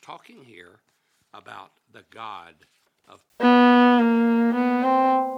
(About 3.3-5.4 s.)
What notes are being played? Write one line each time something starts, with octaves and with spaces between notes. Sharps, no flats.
B3
A#3
B3
C4